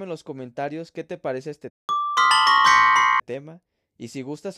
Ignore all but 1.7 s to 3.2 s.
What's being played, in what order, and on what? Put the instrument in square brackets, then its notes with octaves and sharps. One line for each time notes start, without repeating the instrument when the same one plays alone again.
[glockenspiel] D6
C6 D6 D#6 F6 B6
A5 B5 A6 F#7 G7
C#6 A#6
C6 D6 G6 A#6 B6 C#7
B5 C7